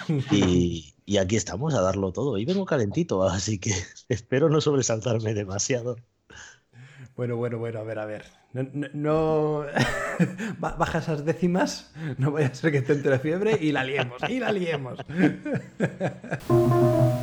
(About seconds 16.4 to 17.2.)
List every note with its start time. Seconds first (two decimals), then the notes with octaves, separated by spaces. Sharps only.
16.50 B2 F4
16.65 B2
16.71 F4
16.81 B2
16.93 E4
16.99 B2